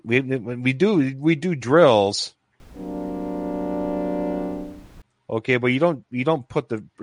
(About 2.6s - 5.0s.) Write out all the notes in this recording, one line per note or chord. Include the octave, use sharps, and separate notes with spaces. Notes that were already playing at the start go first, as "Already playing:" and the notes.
F#3 G3 A#3 C4 D4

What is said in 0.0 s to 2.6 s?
We we do we do drills